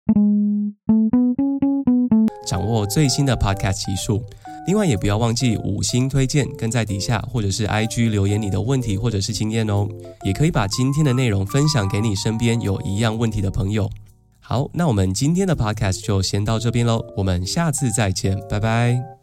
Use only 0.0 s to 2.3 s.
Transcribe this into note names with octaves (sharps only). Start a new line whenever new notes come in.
A3
G#3
A3
B3
C#4
C#4
B3
A3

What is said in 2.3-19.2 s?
掌握最新的 podcast 技术。另外，也不要忘记五星推荐，跟在底下或者是 IG 留言你的问题或者是经验哦。也可以把今天的内容分享给你身边有一样问题的朋友。好，那我们今天的 podcast 就先到这边喽，我们下次再见，拜拜。